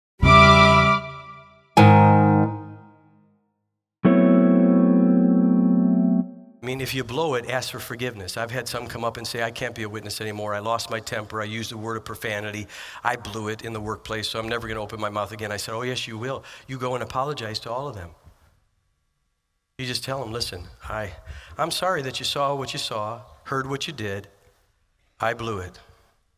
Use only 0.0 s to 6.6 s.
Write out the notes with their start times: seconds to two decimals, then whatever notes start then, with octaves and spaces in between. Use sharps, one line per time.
0.23 E2 C#3 G3 E5 B5 D6 F6
1.77 G#2 D#3 G#5
4.05 F#3 A3 B3 C4 E4 C#5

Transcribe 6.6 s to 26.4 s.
mean, if you blow it, ask for forgiveness. I've had some come up and say, I can't be a witness anymore. I lost my temper. I used a word of profanity. I blew it in the workplace, so I'm never going to open my mouth again. I said, Oh, yes, you will. You go and apologize to all of them. You just tell them, Listen, I, I'm sorry that you saw what you saw, heard what you did. I blew it.